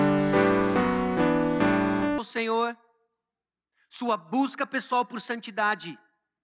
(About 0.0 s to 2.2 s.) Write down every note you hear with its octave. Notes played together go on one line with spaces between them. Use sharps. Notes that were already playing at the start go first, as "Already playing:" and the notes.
Already playing: D3 G3 D4
A2 G3 D4 G4 B4
F#2 F#3 B3 F#4
E3 B3 D4
A2 G3 D4
D4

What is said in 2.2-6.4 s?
ao Senhor, sua busca pessoal por santidade